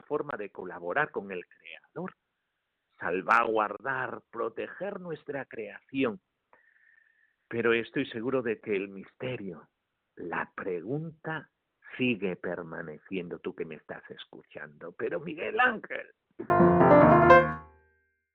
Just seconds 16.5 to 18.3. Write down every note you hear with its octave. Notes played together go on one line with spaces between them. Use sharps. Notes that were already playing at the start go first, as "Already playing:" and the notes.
Already playing: G1 F4
F2
F1 G4
D4
D#2 D#4
F4
F4
C5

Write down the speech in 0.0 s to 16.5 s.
forma de colaborar con el Creador, salvaguardar, proteger nuestra creación. Pero estoy seguro de que el misterio, la pregunta sigue permaneciendo, tú que me estás escuchando. Pero Miguel Ángel,